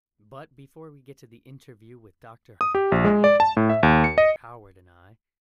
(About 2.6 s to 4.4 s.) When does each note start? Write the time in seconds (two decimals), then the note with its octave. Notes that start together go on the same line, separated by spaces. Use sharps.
2.61 D#6
2.75 G4
2.92 A#1
3.05 G#3
3.24 D5
3.40 A5
3.57 A2
3.69 E5
3.83 D#2
4.04 C#7
4.18 D#5